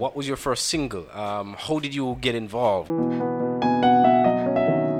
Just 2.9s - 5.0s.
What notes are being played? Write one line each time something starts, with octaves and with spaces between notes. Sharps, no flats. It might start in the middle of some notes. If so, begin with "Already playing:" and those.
Already playing: E3
B2
B3
B2
B2 G#5
B2 F#5
B2 E5
F#3 D#5
C#4
E5
D#3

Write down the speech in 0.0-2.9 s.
What was your first single? Um, how did you get involved?